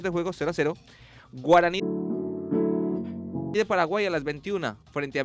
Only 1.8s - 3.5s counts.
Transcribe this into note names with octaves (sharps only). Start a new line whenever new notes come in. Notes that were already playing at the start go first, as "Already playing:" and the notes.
Already playing: F#2 D3 F#3 A3 E4
F#2
D3 F#3 A3 E4
F#1
C#3 E3